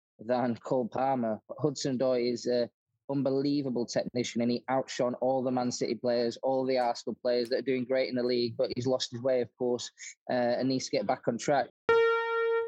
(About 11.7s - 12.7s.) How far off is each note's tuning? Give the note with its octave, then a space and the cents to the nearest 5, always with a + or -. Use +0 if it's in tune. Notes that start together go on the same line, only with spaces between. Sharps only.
A#4 -30